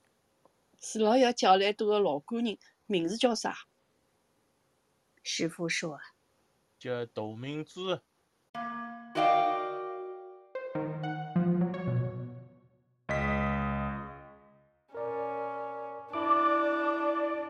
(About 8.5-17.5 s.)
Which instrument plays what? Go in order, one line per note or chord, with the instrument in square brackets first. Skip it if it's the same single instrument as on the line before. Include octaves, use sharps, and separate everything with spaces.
[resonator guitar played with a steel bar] A#3
F#4 A#4 D5 D#5 F5 G5
[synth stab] C5
D#3
F#5
F3
F#3
C#5
B2
[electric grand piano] C#2 D#5 B6
[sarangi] C#4 [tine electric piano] A#4 D5
[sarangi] D4 [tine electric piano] E4 D6 [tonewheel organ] D5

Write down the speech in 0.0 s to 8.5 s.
：“是老爷叫来多个老官人，名字叫啥？”师傅说：“叫杜明珠，